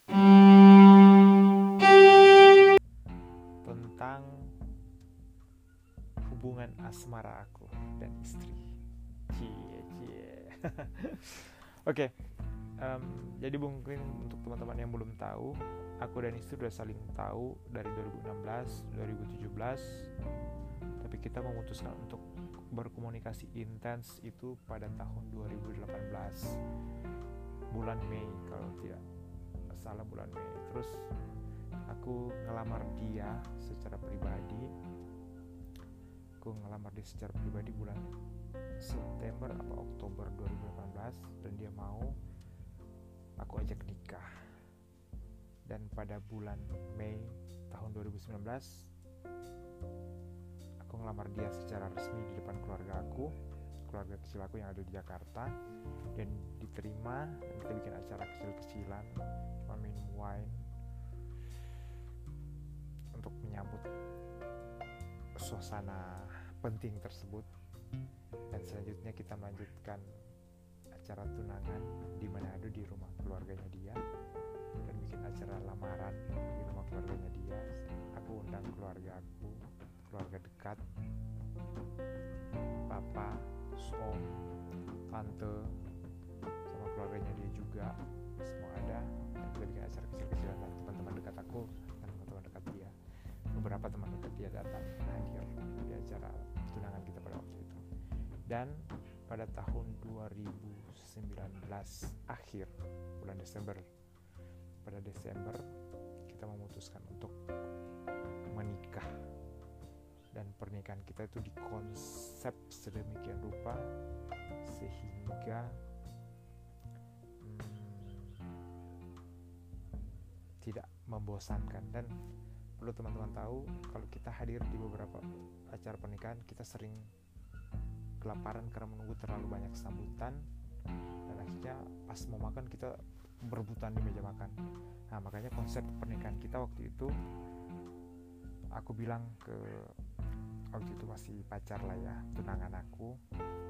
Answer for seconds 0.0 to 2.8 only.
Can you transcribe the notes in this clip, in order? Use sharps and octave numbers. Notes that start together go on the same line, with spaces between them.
G3
G4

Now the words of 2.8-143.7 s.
tentang hubungan asmara aku dan istri. Cie, cie. Oke, um, jadi mungkin untuk teman-teman yang belum tahu Aku dan istri udah saling tahu dari 2016, 2017 Tapi kita memutuskan untuk berkomunikasi intens itu pada tahun 2018 bulan Mei kalau tidak salah bulan Mei. Terus aku ngelamar dia secara pribadi. Aku ngelamar dia secara pribadi bulan September atau Oktober 2018 dan dia mau aku ajak nikah. Dan pada bulan Mei tahun 2019 aku ngelamar dia secara resmi di depan keluarga aku keluarga kecil aku yang ada di Jakarta. Dan diterima dan kita bikin acara kecil-kecilan cuma minum wine untuk menyambut suasana penting tersebut. Dan selanjutnya kita melanjutkan acara tunangan di Manado di rumah keluarganya dia dan bikin acara lamaran di rumah keluarganya dia. Aku undang keluarga aku keluarga dekat papa om tante sama keluarganya dia juga. Semua ada dan kita bikin acara kecil-kecilan teman-teman dekat aku dan teman-teman dekat dia. Beberapa teman dekat dia datang. Hadir di acara tunangan kita pada waktu itu. Dan pada tahun 2019 akhir bulan Desember pada Desember kita memutuskan untuk menikah. Dan pernikahan kita itu dikonsep sedemikian rupa sehingga hmm, tidak membosankan. Dan perlu teman-teman tahu kalau kita hadir di beberapa acara pernikahan kita sering kelaparan karena menunggu terlalu banyak sambutan. Dan akhirnya pas mau makan kita berebutan di meja makan. Nah makanya konsep pernikahan kita waktu itu aku bilang ke waktu itu masih pacar lah ya tunangan aku